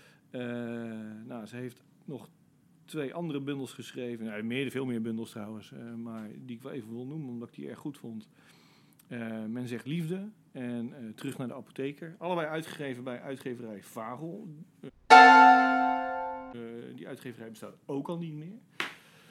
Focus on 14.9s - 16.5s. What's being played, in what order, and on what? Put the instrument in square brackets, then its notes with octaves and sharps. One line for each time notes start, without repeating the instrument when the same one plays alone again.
[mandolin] C4 F5 F#5 A5